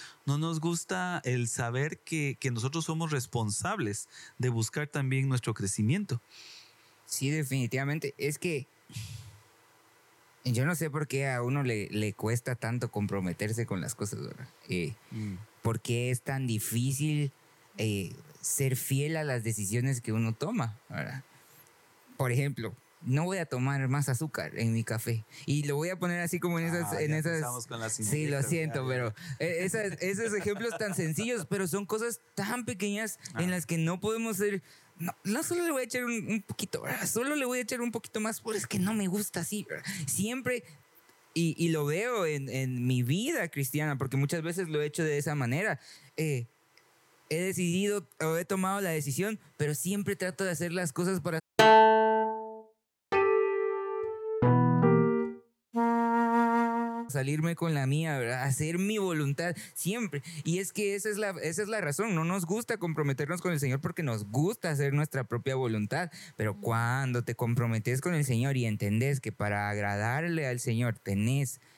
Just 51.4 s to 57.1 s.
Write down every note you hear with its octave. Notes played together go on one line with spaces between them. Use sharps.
A3
G4 A4 D#7
B2 E3 B3
A#3 G4
A#3